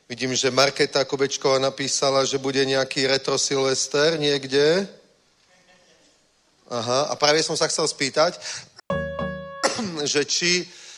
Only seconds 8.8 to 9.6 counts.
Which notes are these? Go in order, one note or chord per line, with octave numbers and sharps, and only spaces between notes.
D#2 D#3 F#3 C#5
D#2 D#3 F#3 C#5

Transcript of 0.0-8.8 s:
Vidím, že Marketa Kobečková napísala, že bude nejaký retro Silvester niekde. Aha, a práve som sa chcel spýtať,